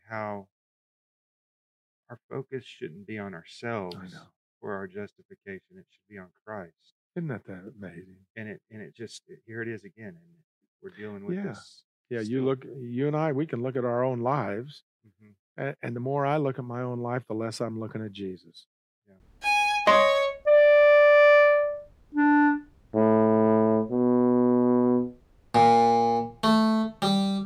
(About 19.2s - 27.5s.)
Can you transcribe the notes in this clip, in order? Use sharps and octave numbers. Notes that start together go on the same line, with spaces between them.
G#5
C#5 D#5 C6
D5
D4
A2
B2
A#2
A3
G3